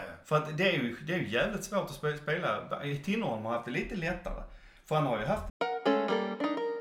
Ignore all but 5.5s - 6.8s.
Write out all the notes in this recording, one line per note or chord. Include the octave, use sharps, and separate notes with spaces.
A#4 F#5
G#3 A3 C#4 A4
G3 A#3 A4
D4 D#4
A#4